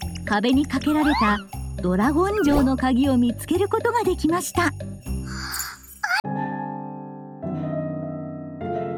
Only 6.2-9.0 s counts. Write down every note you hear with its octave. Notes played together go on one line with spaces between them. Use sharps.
D3 G3 C4 G#5
A5
G#5
F#2 D#3 F#3 B3 D4 E5
D#5
E5
E5
F#2 C#3 F3 A3 F5
E5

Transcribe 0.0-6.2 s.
壁にかけられたドラゴン城の鍵を見つけることができました。あったわ